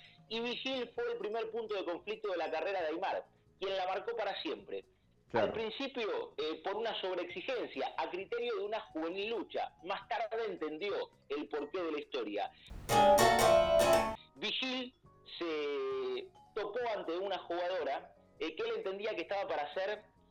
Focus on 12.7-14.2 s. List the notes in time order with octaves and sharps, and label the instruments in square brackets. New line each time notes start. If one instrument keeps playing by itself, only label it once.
[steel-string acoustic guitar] C#3 G3 G#3 A#3 D4
A#3 F#4 A4 C5 F5 F#5
D2 F3 E4 F#5
F3 A3 C4 C#4 E4
A3